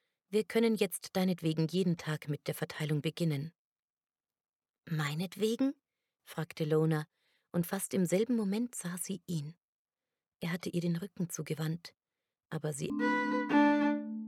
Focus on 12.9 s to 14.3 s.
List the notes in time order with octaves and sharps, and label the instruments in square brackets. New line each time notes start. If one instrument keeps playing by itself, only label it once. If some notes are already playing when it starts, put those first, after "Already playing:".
Already playing: [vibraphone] A3 C4 D4
[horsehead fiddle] B4
[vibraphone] A3 [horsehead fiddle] D4